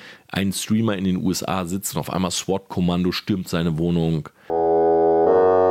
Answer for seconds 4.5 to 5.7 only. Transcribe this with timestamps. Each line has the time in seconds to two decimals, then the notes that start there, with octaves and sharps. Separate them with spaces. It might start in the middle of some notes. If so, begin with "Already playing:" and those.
Already playing: E2
5.26 F#2